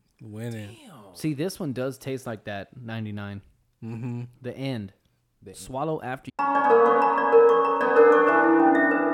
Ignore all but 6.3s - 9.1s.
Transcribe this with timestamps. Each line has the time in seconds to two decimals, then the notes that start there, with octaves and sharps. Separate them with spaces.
6.39 C#4 A#5
6.55 C#4 D5
6.64 B3
6.70 A#3 A#4
6.86 B3 C#6
7.02 A#5
7.18 D5
7.33 A#4
7.49 C#6
7.65 A#5
7.81 B3 D5
7.96 D4 A#4
8.12 C#6
8.27 E3 B4
8.44 E4
8.60 C#4
8.75 E5
8.91 B4